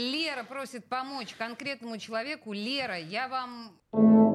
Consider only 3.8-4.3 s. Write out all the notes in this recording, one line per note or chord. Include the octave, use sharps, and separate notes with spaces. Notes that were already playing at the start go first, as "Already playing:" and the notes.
G#1 G#2 E3 A3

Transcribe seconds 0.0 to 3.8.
Лера просит помочь конкретному человеку. Лера, я вам